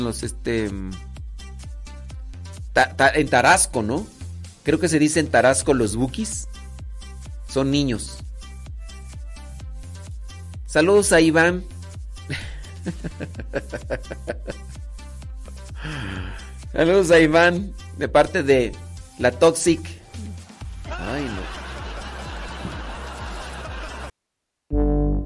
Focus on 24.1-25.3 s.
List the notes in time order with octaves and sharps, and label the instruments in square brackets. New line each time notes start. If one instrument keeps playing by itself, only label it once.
[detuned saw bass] G1 [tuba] D3